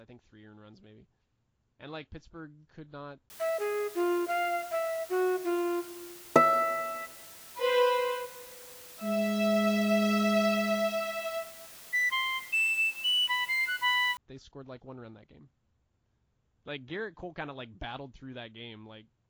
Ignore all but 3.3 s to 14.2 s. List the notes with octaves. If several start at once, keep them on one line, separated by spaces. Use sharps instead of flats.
E5
G#4
F4
F5
E5
F#4
F4
E5
B4 C5
G#3 E5
B6
C6
E7
F#7
B5
C7
F#6
B5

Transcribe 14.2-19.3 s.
They scored like one run that game. Like Gerrit Cole kind of like battled through that game, like